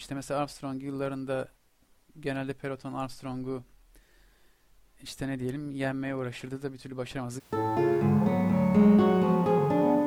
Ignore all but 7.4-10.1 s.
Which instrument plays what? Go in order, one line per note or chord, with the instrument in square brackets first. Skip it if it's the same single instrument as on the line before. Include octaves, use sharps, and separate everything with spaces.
[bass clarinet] A2 [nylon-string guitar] A4
[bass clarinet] C#3 [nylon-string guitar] F4
[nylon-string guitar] G#2 [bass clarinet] D3
[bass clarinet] F3
[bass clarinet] F#3 [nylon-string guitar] B3
[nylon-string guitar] D2 [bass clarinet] F#3
[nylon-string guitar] G#3
[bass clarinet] F#3 [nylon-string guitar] F#4
[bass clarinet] F3 [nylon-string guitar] B3
[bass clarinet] F3 [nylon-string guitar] G#4
[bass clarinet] D3
[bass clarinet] F3 [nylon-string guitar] D4
[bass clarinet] B3